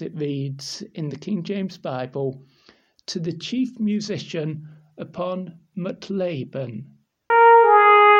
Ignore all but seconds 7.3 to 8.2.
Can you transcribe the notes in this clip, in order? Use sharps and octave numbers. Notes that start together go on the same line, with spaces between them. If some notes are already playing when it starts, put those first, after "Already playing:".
Already playing: A#4
G#4